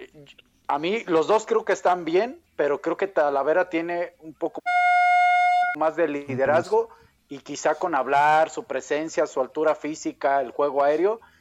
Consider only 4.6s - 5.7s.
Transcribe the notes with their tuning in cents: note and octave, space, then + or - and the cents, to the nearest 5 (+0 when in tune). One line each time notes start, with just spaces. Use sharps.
F5 +45